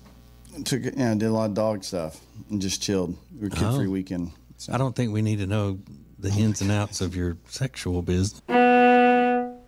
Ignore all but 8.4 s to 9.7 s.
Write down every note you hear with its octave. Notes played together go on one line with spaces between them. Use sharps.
B3